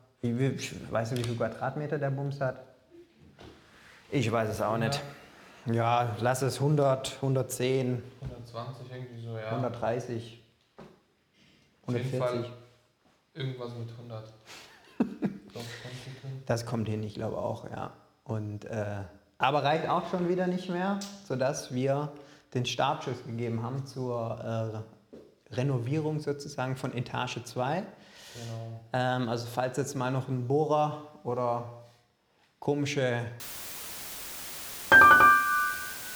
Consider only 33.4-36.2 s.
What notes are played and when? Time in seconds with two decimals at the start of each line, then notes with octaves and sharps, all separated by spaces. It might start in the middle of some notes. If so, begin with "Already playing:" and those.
34.92 G6
35.01 D6
35.11 F#6
35.20 D6